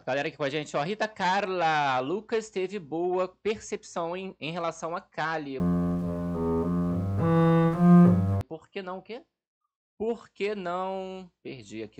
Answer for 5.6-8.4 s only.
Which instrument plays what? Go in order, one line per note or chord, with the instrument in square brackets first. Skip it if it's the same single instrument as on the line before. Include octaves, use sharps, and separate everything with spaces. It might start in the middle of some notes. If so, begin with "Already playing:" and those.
Already playing: [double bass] F2
F2
E2
F2
G2
E3
F3
G2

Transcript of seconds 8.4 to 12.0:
Por que não o quê? Por que não. Perdi aqui.